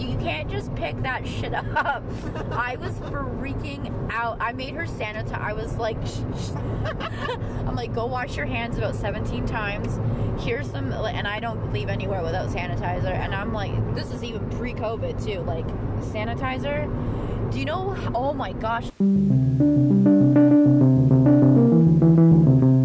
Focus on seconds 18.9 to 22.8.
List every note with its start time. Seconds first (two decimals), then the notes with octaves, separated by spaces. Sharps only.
19.00 G3
19.16 D2
19.30 C3
19.45 D2
19.60 D4
19.76 C3
19.90 G3
20.06 D4
20.21 C3
20.36 D4
20.51 D4
20.66 C3
20.81 C3
20.96 D2
21.11 C3
21.26 D4
21.42 C3
21.56 A#3
21.72 E3
21.87 D2
22.02 E3
22.17 E3
22.32 D2
22.47 C3
22.62 C3